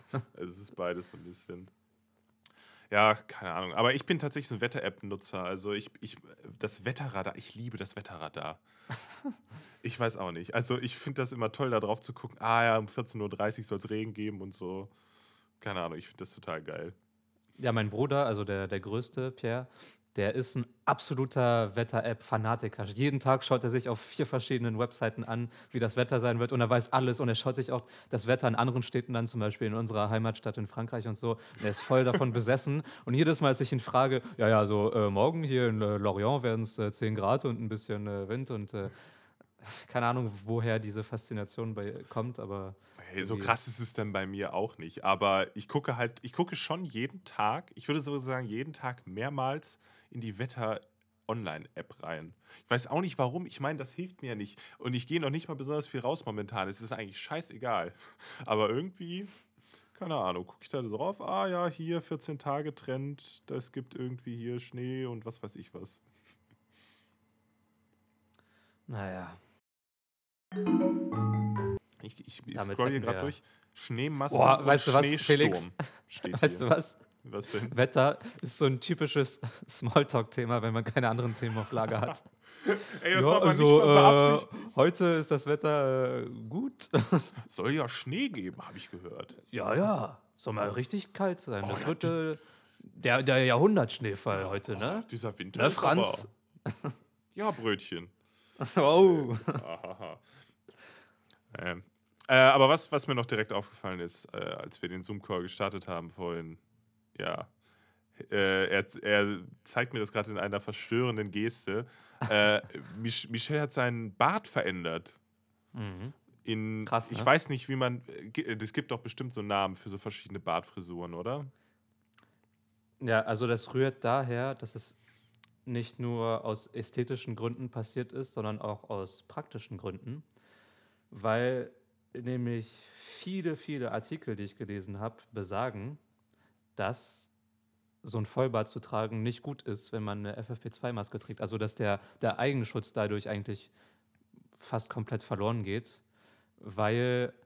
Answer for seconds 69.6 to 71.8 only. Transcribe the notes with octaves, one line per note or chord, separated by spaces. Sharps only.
F#3 G#4
F3 A3 C4 D#4 E4
A#3 E4 C#5
A2 G#3 G#5 D#6
G#3
F2 G4 B5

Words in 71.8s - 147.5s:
Ich, ich, ich scroll hier gerade durch. Schneemassen Boah, weißt du was, Felix? Steht Weißt hier. du was? Was denn? Wetter ist so ein typisches Smalltalk-Thema, wenn man keine anderen Themen auf Lager hat. Ey, das ja, war mal also nicht äh, beabsichtigt. heute ist das Wetter äh, gut. Soll ja Schnee geben, habe ich gehört. ja, ja. Soll mal richtig kalt sein. Oh, das ja, wird äh, der, der Jahrhundertschneefall heute, ne? Dieser Winter Ne, Franz? aber... Ja, Brötchen. Oh. Ähm, äh, aber was, was mir noch direkt aufgefallen ist, äh, als wir den Zoom-Call gestartet haben vorhin, ja, äh, er, er zeigt mir das gerade in einer verstörenden Geste. Äh, Mich Michel hat seinen Bart verändert. Mhm. In, Krass, Ich ne? weiß nicht, wie man. Es gibt doch bestimmt so Namen für so verschiedene Bartfrisuren, oder? Ja, also das rührt daher, dass es nicht nur aus ästhetischen Gründen passiert ist, sondern auch aus praktischen Gründen, weil nämlich viele, viele Artikel, die ich gelesen habe, besagen, dass so ein Vollbart zu tragen nicht gut ist, wenn man eine FFP2-Maske trägt. Also dass der, der Eigenschutz dadurch eigentlich fast komplett verloren geht, weil,